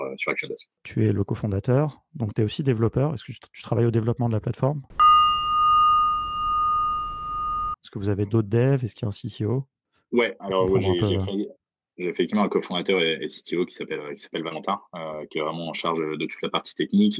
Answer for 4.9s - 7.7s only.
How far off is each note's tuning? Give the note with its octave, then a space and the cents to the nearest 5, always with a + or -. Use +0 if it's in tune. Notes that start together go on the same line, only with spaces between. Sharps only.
D#6 -25